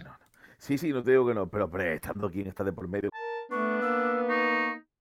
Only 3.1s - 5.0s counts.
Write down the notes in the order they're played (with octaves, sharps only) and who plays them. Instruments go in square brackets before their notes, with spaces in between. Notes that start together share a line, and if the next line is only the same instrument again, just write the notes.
[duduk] A#4 [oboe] A5
[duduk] A3 [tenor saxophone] B3 [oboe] D4 [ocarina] C#6
[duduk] A#3 [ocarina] E6
[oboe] D#4 [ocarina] C#6